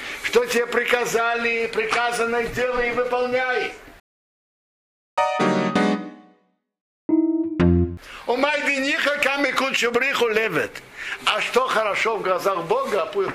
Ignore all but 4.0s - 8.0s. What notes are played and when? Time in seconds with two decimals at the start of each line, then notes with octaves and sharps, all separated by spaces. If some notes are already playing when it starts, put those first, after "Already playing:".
5.18 D5 D#5 F#5 A#5 D#6
5.39 D3 F#3 G3 A#3 D#4 C#5
5.75 F#3 G#3 B3 D4 D#4 F#4
7.09 D#4 E4
7.60 F2 F4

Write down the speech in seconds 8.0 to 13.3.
У Майдиниха камикут шубриху левет. А что хорошо в глазах Бога,